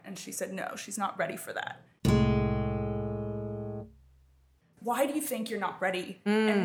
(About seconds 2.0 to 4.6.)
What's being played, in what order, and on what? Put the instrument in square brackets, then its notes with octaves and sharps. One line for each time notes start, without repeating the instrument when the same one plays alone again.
[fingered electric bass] C2 [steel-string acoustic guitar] A2 G#3